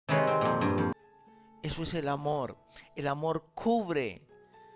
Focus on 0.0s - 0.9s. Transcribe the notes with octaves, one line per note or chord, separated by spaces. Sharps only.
C3 D#3 G#3 B4 C#5 C6
C4
F2 A#2
G2
F2